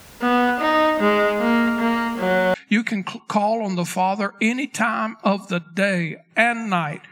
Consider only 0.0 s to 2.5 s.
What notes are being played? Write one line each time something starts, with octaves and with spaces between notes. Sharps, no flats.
B3
D#4
G#3
A#3
A#3
F#3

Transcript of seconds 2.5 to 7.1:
You can cl- call on the Father any time of the day and night.